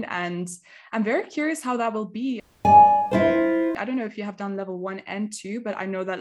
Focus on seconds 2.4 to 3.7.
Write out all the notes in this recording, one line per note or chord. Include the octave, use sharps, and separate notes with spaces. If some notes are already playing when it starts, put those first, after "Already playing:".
D5 G#5
E4 F4 C5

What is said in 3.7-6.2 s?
I don't know if you have done level one and two, but I know that